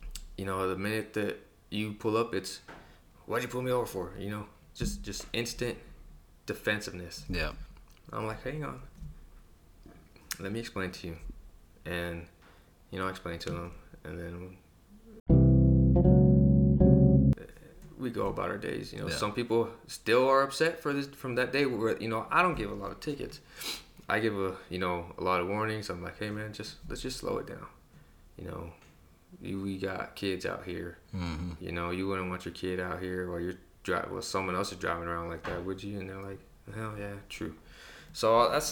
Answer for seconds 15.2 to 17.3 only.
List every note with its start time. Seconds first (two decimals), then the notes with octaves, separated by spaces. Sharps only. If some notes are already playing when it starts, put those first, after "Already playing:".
15.29 C2 C3 E3
15.96 F3
16.05 C#2 B2 F#3
16.80 C#2 C3 F#3